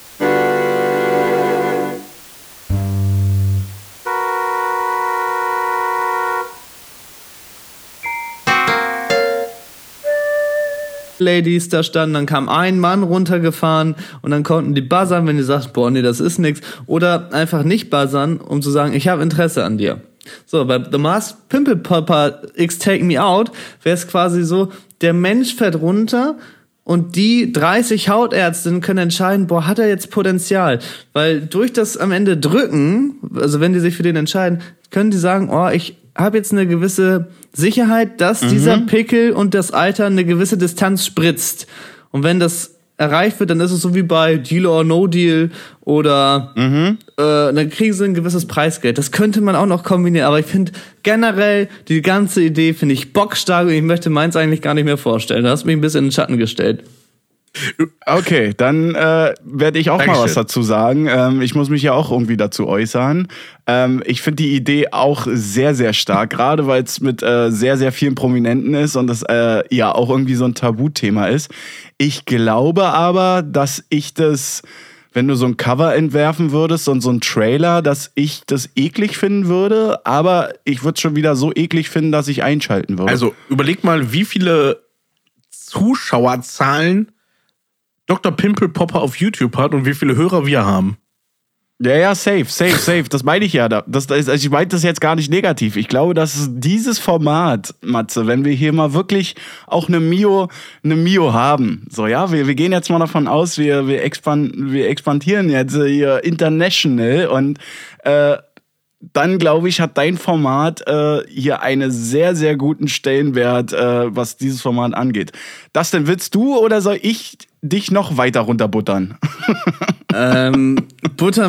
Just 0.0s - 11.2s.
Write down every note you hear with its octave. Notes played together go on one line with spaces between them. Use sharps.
D3 G3 B3 D4 F4 F#4
G2
F#4 A#4 B4
A#5 C7 D7
C4 F#4 D6
A#3
A#4 C#5 F5 A6
D5